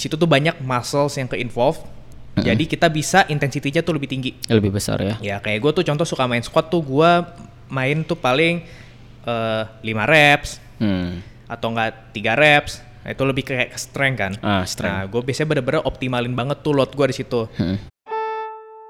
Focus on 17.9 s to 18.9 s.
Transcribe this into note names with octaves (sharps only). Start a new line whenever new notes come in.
A4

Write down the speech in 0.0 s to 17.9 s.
situ tuh banyak muscles yang ke involve. Jadi kita bisa intensitinya tuh lebih tinggi. Lebih besar ya. Ya kayak gue tuh contoh suka main squat tuh gue main tuh paling eh 5 reps Hmm. Atau enggak 3 reps. Nah, itu lebih kayak ke strength kan. Ah, strength. Nah, gue biasanya bener-bener optimalin banget tuh load gue di situ. Hmm.